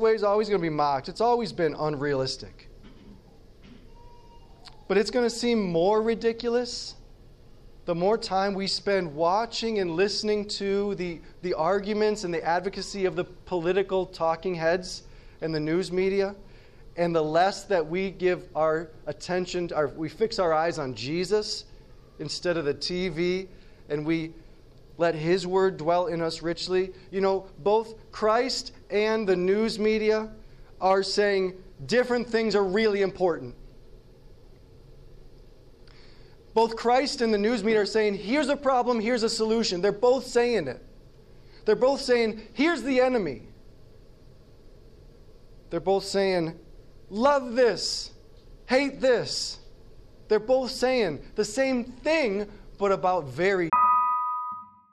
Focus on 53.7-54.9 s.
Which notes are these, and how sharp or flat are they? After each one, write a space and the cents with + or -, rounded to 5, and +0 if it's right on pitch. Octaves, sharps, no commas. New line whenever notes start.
B5 +0 D#6 +0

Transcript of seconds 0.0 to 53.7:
way is always going to be mocked, it's always been unrealistic. But it's going to seem more ridiculous the more time we spend watching and listening to the, the arguments and the advocacy of the political talking heads and the news media, and the less that we give our attention, our, we fix our eyes on Jesus instead of the TV, and we let His word dwell in us richly. You know, both Christ and the news media are saying different things are really important. Both Christ and the news media are saying, here's a problem, here's a solution. They're both saying it. They're both saying, here's the enemy. They're both saying, love this, hate this. They're both saying the same thing, but about very